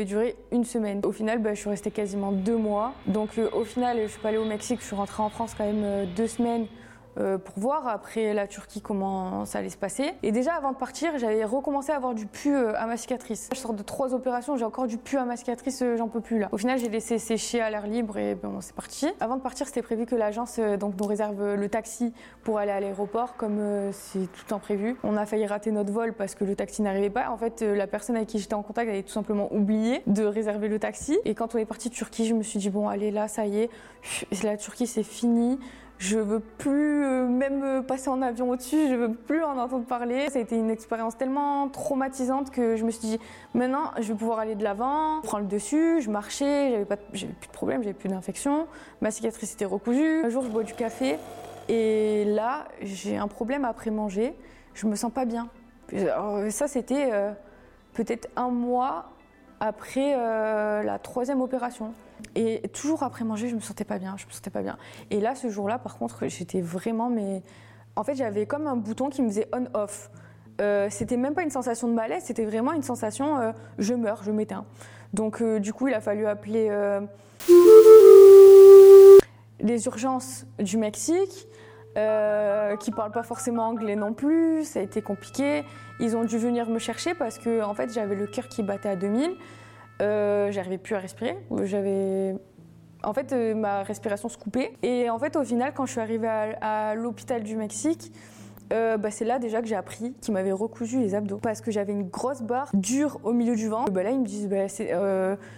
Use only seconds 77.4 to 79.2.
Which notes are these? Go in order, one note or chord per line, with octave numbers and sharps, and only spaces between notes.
F4
A4
A4
G4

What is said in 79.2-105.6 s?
les urgences du Mexique, qui parlent pas forcément anglais non plus. Ça a été compliqué. Ils ont dû venir me chercher parce que en fait, j'avais le cœur qui battait à 2000. J'arrivais plus à respirer. J'avais en fait, euh, ma respiration se coupait. Et en fait, au final, quand je suis arrivée à, l'hôpital du Mexique, euh, bah, c'est là déjà que j'ai appris qu'ils m'avaient recousu les abdos parce que j'avais une grosse barre dure au milieu du ventre. Bah, là, ils me disent bah, euh,